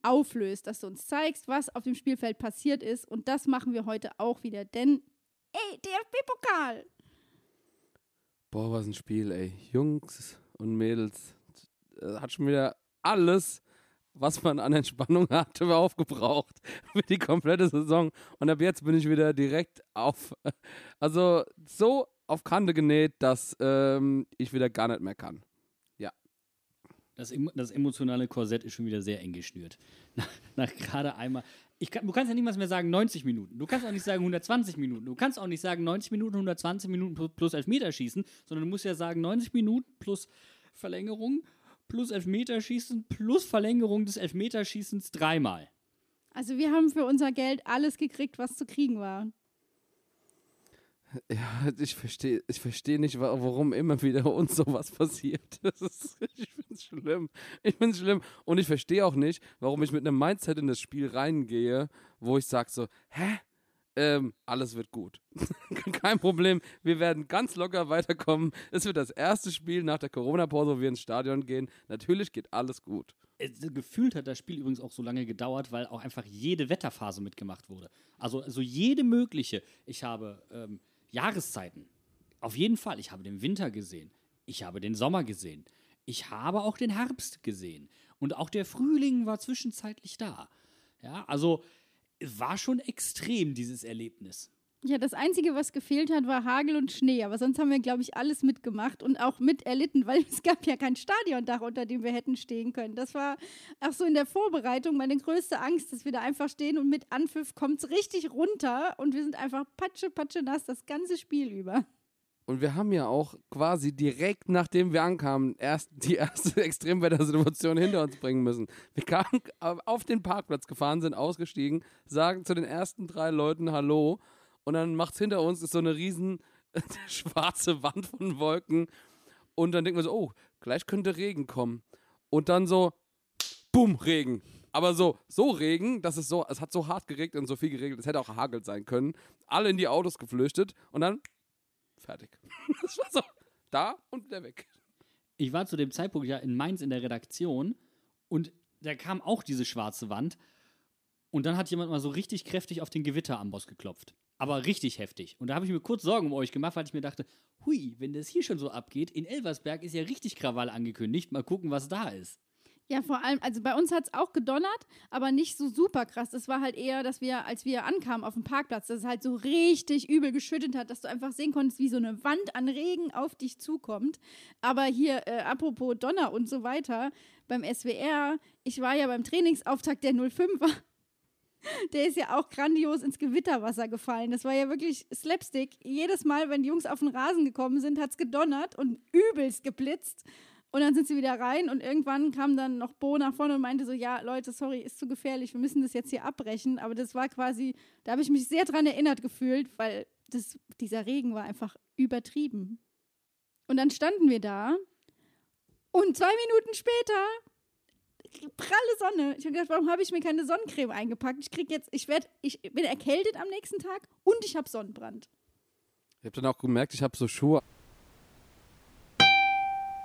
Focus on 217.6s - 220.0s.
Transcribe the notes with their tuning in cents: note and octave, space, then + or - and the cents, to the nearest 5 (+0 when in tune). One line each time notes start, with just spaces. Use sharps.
G5 +0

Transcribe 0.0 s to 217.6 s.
auflöst, dass du uns zeigst, was auf dem Spielfeld passiert ist. Und das machen wir heute auch wieder, denn, ey, DFB-Pokal! Boah, was ein Spiel, ey. Jungs und Mädels, äh, hat schon wieder alles, was man an Entspannung hatte, aufgebraucht für die komplette Saison. Und ab jetzt bin ich wieder direkt auf, also so auf Kante genäht, dass ähm, ich wieder gar nicht mehr kann. Das, das, emotionale Korsett ist schon wieder sehr eng geschnürt. Nach, nach gerade einmal. Kann, du kannst ja niemals mehr sagen 90 Minuten. Du kannst auch nicht sagen 120 Minuten. Du kannst auch nicht sagen 90 Minuten, 120 Minuten plus, plus Elfmeterschießen, sondern du musst ja sagen 90 Minuten plus Verlängerung plus Elfmeterschießen plus Verlängerung des Elfmeterschießens dreimal. Also wir haben für unser Geld alles gekriegt, was zu kriegen war. Ja, ich verstehe ich versteh nicht, warum immer wieder uns sowas passiert. Ist, ich finde es schlimm. Ich finde es schlimm. Und ich verstehe auch nicht, warum ich mit einem Mindset in das Spiel reingehe, wo ich sage so, hä? Ähm, alles wird gut. Kein Problem. Wir werden ganz locker weiterkommen. Es wird das erste Spiel nach der Corona-Pause, wo wir ins Stadion gehen. Natürlich geht alles gut. Gefühlt hat das Spiel übrigens auch so lange gedauert, weil auch einfach jede Wetterphase mitgemacht wurde. Also, also jede mögliche. Ich habe ähm, Jahreszeiten. Auf jeden Fall. Ich habe den Winter gesehen. Ich habe den Sommer gesehen. Ich habe auch den Herbst gesehen. Und auch der Frühling war zwischenzeitlich da. Ja, also es war schon extrem, dieses Erlebnis. Ja, das Einzige, was gefehlt hat, war Hagel und Schnee. Aber sonst haben wir, glaube ich, alles mitgemacht und auch mit erlitten, weil es gab ja kein Stadiondach, unter dem wir hätten stehen können. Das war auch so in der Vorbereitung meine größte Angst, dass wir da einfach stehen und mit Anpfiff kommt es richtig runter und wir sind einfach patsche, patsche nass das ganze Spiel über. Und wir haben ja auch quasi direkt nachdem wir ankamen, erst die erste Extremwettersituation hinter uns bringen müssen. Wir kamen auf den Parkplatz gefahren, sind ausgestiegen, sagen zu den ersten drei Leuten Hallo und dann macht's hinter uns ist so eine riesen schwarze Wand von Wolken und dann denken wir so, oh, gleich könnte Regen kommen. Und dann so, bumm, Regen. Aber so, so Regen, dass es so, es hat so hart geregnet und so viel geregnet, es hätte auch hagelt sein können. Alle in die Autos geflüchtet und dann fertig. Das war so, da und wieder weg. Ich war zu dem Zeitpunkt ja in Mainz in der Redaktion und da kam auch diese schwarze Wand und dann hat jemand mal so richtig kräftig auf den Gewitteramboss geklopft aber richtig heftig. Und da habe ich mir kurz Sorgen um euch gemacht, weil ich mir dachte, hui, wenn das hier schon so abgeht, in Elversberg ist ja richtig Krawall angekündigt. Mal gucken, was da ist. Ja, vor allem, also bei uns hat es auch gedonnert, aber nicht so super krass. Das war halt eher, dass wir, als wir ankamen auf dem Parkplatz, dass es halt so richtig übel geschüttet hat, dass du einfach sehen konntest, wie so eine Wand an Regen auf dich zukommt. Aber hier, äh, apropos Donner und so weiter, beim SWR, ich war ja beim Trainingsauftakt der 05er der ist ja auch grandios ins Gewitterwasser gefallen. Das war ja wirklich Slapstick. Jedes Mal, wenn die Jungs auf den Rasen gekommen sind, hat es gedonnert und übelst geblitzt. Und dann sind sie wieder rein und irgendwann kam dann noch Bo nach vorne und meinte so, ja, Leute, sorry, ist zu gefährlich, wir müssen das jetzt hier abbrechen. Aber das war quasi, da habe ich mich sehr dran erinnert gefühlt, weil das, dieser Regen war einfach übertrieben. Und dann standen wir da und zwei Minuten später pralle Sonne. Ich habe gedacht, warum habe ich mir keine Sonnencreme eingepackt? Ich krieg jetzt, ich werde, ich bin erkältet am nächsten Tag und ich habe Sonnenbrand. Ich habe dann auch gemerkt, ich habe so Schuhe